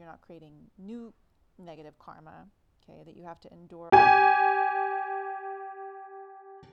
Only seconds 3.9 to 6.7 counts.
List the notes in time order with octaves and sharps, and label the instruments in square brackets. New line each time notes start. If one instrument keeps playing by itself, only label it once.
[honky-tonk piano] G4 G#5